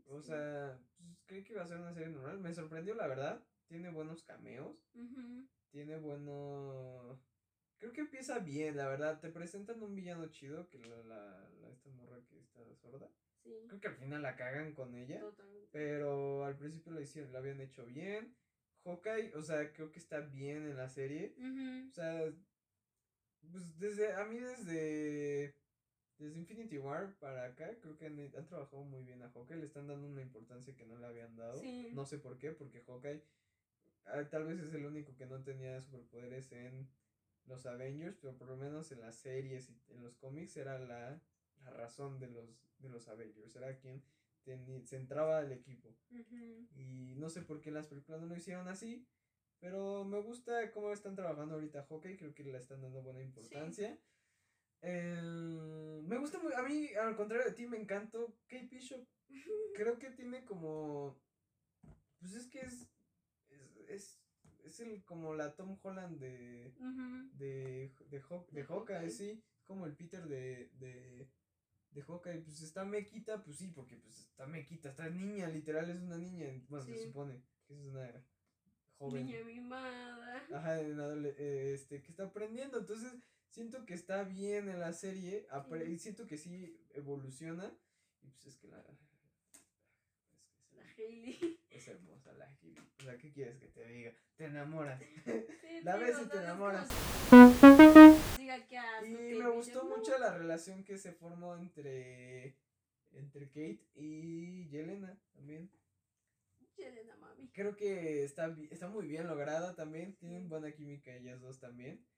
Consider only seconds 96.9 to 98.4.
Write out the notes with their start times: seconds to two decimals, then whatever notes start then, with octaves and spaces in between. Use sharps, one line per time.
97.32 B3
97.63 C#4
97.79 D#4
97.95 D#4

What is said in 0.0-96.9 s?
O sí. sea, pues, creí que iba a ser una serie normal. Me sorprendió, la verdad. Tiene buenos cameos. Ujú. Tiene bueno. Creo que empieza bien, la verdad. Te presentan un villano chido, que la, la, la- esta morra que está sorda. Sí, Creo que al final la cagan con ella. totalmente. Pero al principio lo hicieron, lo habían hecho bien. Hawkeye, o sea, creo que está bien en la serie. O sea, pues desde, a mí desde, desde Infinity War para acá, creo que han, han trabajado muy bien a Hawkeye, le están dando una importancia que no le habían dado. Sí. No sé por qué, porque Hawkeye ah, tal vez es el único que no tenía superpoderes en los Avengers, pero por lo menos en las series y en los cómics era la, la razón de los, de los Avengers, era quien centraba al equipo. Y no sé por qué las películas no lo hicieron así. Pero me gusta cómo están trabajando ahorita Hawkeye. Creo que le están dando buena importancia. El- me gusta muy. A mí, al contrario de ti, me encantó Kate Bishop. Creo que tiene como. Pues es que es. Es, es, es el, como la Tom Holland de. Ujú. De, de, de De Hawkeye, Hawkeye. sí. Como el Peter de. de de Hawkeye, pues está mequita, pues sí, porque pues está mequita, está niña, literal es una niña, bueno, se supone que es una joven. Niña mimada. Ajá, eh, este, que está aprendiendo, entonces siento que está bien en la serie, Sí. siento que sí evoluciona, y pues es que la... Es, que es, La Hailey. es hermosa la Hailey. O sea, ¿qué quieres que te diga? Te enamoras. Sí, La ves y te enamoras.